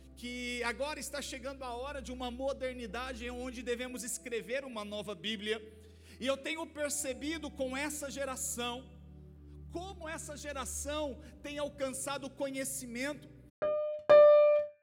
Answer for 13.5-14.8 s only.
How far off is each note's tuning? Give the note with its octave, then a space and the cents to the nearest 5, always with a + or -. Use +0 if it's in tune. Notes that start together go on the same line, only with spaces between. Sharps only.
D5 +45
D5 +15